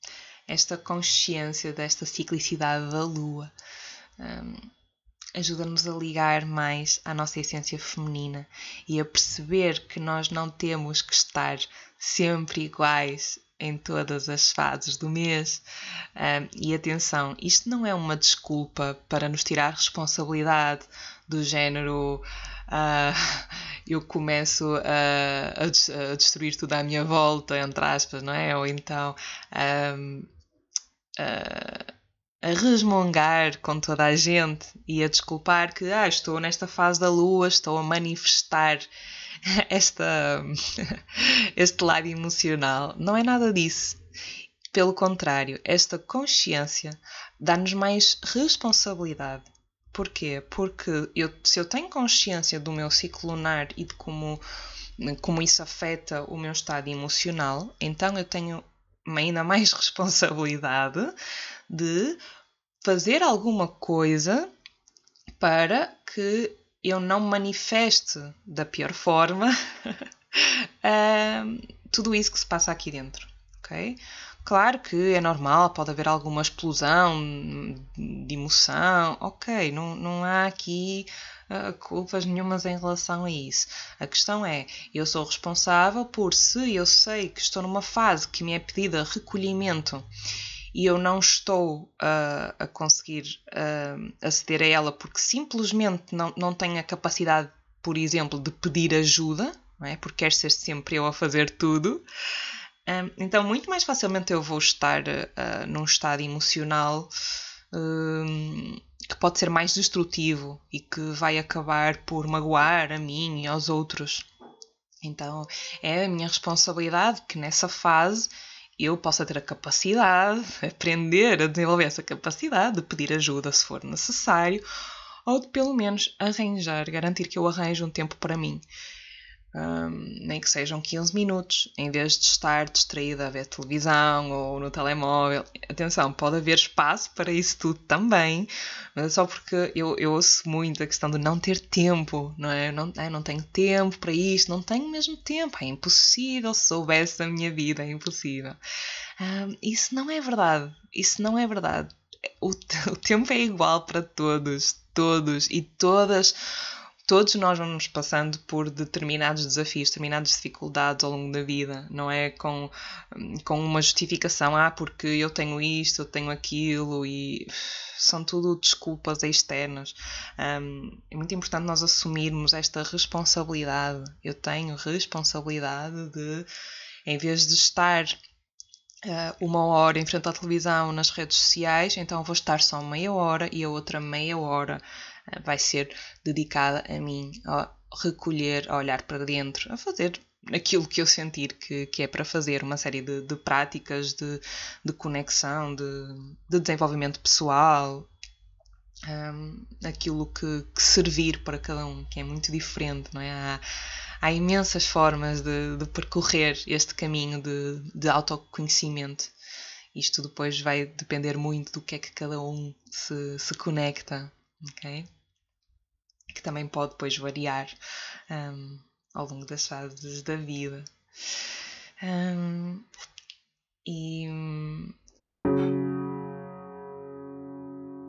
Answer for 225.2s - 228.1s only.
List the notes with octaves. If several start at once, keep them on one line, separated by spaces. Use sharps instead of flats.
C#3 F#3